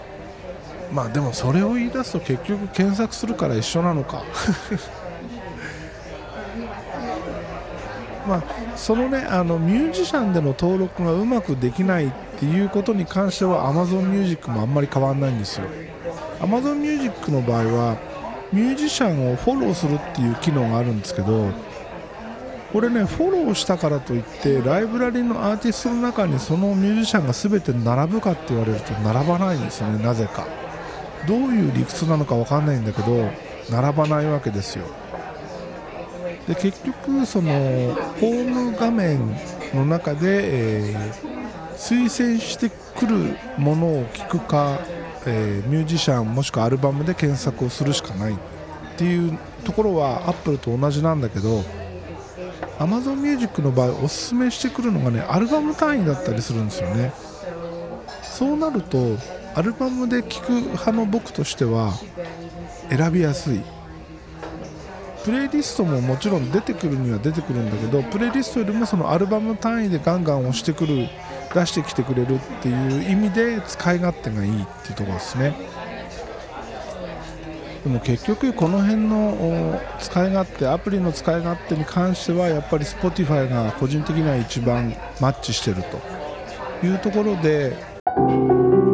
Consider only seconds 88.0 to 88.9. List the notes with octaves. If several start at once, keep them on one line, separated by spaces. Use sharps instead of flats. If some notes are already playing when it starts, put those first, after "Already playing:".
F#5
D2 C3 E3 G4 G5
F#4 F#5
G3 G4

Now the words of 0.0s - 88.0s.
まあでもそれを言い出すと結局検索するから一緒なのか。まあそのねあのミュージシャンでの登録がうまくできないっていうことに関しては Amazon Music もあんまり変わらないんですよ。Amazon Music の場合は ミュージシャンをフォローするっていう機能があるんですけどこれねフォローしたからといってライブラリのアーティストの中にそのミュージシャンが全て並ぶかって言われると並ばないんですよねなぜか。どういう理屈なのか分かんないんだけど並ばないわけですよ。で結局そのホーム画面の中で、えー、推薦してくるものを聞くか、えー、ミュージシャンもしくはアルバムで検索をするしかないっていうところはアップルと同じなんだけど Amazon Music の場合おすすめしてくるのがねアルバム単位だったりするんですよね。そうなるとアルバムで聴く派の僕としては選びやすい。プレイリストももちろん出てくるには出てくるんだけどプレイリストよりもそのアルバム単位でガンガン押してくる出してきてくれるっていう意味で使い勝手がいいっていうところですね。でも結局この辺の使い勝手アプリの使い勝手に関してはやっぱり Spotify が個人的には一番マッチしてるというところで